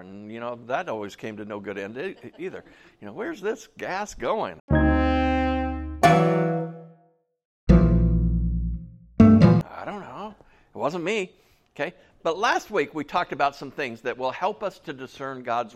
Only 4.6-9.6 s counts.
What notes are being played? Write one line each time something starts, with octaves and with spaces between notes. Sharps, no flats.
D2 C4 D#4 G#6
E3 F#3 D5 F5
A#1 E3 F3
G2 A3
A#2 E3 F3 G3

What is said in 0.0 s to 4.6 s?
And, you know, that always came to no good end either. You know, where's this gas going?